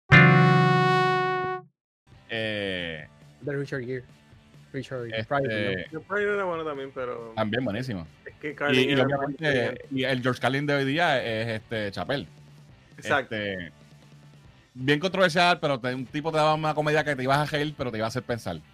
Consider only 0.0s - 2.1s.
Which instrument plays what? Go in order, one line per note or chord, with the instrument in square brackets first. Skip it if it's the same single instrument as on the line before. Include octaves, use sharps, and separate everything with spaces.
[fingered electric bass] C#3 E3 F#3 [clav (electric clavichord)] C4 D4 F4 [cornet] F#4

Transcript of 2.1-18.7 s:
Eh, De Richard Gere. Richard este, Yo Pryor era bueno también, pero también buenísimo. es que Y, Carlin y obviamente, y el George Carlin de hoy día es este Chapel. Exacto. Este, bien controversial, pero te- un tipo te daba una comedia que te ibas a reír, pero te iba a hacer pensar.